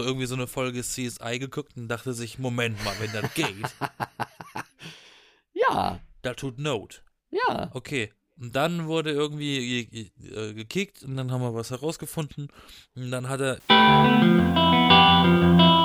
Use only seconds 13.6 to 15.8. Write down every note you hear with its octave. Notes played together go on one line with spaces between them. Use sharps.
A3 G4 B4
D2
B3
F3
F2
E4
B3
F2 G4 B4
F2
F3
F2
E4